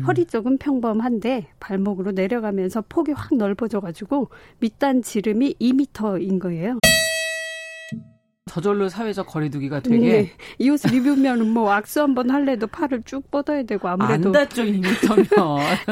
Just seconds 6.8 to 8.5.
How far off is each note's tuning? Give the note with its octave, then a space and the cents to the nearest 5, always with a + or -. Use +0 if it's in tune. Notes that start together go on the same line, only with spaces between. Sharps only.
E5 -35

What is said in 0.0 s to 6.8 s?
허리 쪽은 평범한데 발목으로 내려가면서 폭이 확 넓어져가지고 밑단 지름이 2미터인 거예요.